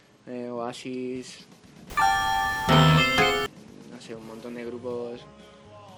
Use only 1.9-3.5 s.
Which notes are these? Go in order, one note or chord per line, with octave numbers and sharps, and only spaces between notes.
G5 A5 D6 F6 A6
D#2 C3 B3 E6 G7
C5 D6
F4 G#4 F#5 C#7 G7